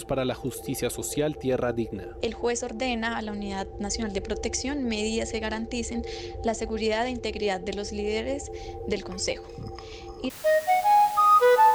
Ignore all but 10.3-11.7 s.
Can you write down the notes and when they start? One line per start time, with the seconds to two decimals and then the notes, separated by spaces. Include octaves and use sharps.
10.44 D#5
10.67 F#5
10.84 G#5
11.17 D#6
11.41 B4
11.57 A5